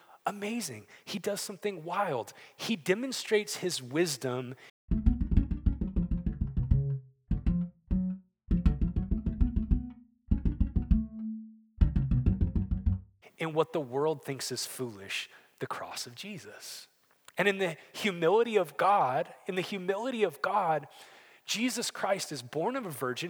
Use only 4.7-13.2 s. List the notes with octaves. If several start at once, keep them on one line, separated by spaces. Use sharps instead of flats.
A3
B3
D4
D4
C#4
D4
C#4
F#3
F3
F3
D3
C#3
B2
C#3
D3
F3
F#3
F3
D3
F3
F#3
A3
A3
B3
A3
B3
C#4
D4
C#4
B3
A3
D3
C#3
B2
F#2
F2
F#2
F#2
F#2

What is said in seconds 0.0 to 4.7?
amazing. He does something wild. He demonstrates his wisdom